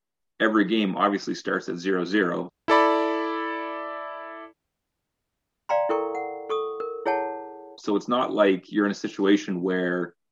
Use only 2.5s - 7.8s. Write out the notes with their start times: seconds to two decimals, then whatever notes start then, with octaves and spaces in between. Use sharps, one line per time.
2.68 E4 A4 D5 B5
5.69 D5 F5 G5 A#5 C6
5.89 E4 A4 A#4 G5 C#6
6.15 F#5
6.49 A4 C#6 D#6
6.80 A#4
7.06 E4 G#4 C#5 F#5 A5